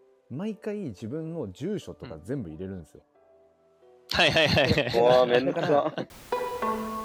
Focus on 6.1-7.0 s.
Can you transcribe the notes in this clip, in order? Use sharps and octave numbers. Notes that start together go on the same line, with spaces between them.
B4
A3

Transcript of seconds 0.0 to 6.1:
毎回自分の住所とか全部入れるんですよ。はいはいはいはい。うわーめんどくさ。